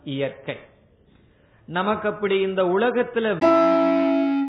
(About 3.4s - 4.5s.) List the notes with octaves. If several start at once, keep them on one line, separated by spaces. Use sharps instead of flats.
C#4 E4 A#5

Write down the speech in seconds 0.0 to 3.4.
இயற்கை. நமக்கு அப்படி இந்த உலகத்துல